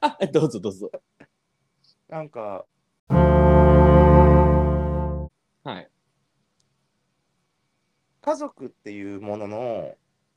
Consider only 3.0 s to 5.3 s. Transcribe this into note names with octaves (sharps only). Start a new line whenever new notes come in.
D2 F3